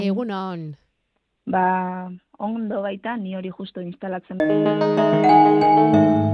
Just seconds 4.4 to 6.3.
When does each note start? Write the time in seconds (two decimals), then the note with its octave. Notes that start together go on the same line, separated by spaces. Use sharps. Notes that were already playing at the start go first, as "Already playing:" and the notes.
Already playing: D#3 D#5
4.50 G#3
4.65 G#3
4.81 D#4
4.97 G#3 E5
5.13 D#3
5.24 F#5
5.29 G#3 G#5
5.45 G#3
5.61 D#3 G#5
5.77 A3
5.93 G#2 E5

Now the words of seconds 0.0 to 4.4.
Egunon. Ba, ondo baita, ni hori justo instalatzen